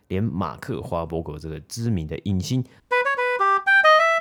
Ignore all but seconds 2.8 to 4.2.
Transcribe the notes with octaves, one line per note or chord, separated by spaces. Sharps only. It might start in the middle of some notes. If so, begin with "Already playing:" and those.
B4
C#5
B4
G4
G5
D#5
E5